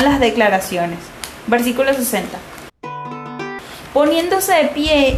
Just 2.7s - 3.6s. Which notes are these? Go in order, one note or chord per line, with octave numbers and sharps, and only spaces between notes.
D3 B4
B3
A4
B3
G4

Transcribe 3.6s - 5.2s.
Poniéndose de pie